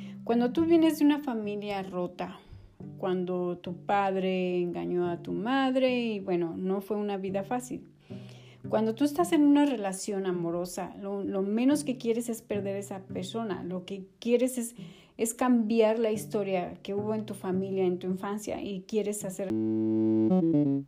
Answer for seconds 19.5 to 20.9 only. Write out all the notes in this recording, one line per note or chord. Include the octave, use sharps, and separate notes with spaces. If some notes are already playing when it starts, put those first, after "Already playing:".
Already playing: A2
F#3
E3
D3
C#3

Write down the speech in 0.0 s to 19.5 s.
Cuando tú vienes de una familia rota, cuando tu padre engañó a tu madre y bueno, no fue una vida fácil. Cuando tú estás en una relación amorosa, lo, menos que quieres es perder a esa persona, lo que quieres es, es cambiar la historia que hubo en tu familia, en tu infancia y quieres hacer